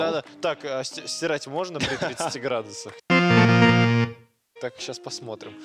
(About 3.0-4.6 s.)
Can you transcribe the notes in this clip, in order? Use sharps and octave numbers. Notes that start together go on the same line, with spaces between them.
F3 C4
A#2
A3
F3
A#3
A#2